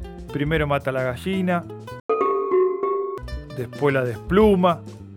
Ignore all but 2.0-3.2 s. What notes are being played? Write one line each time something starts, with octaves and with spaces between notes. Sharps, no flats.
A4
G4
F#4
G4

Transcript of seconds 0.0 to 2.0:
primero mata a la gallina,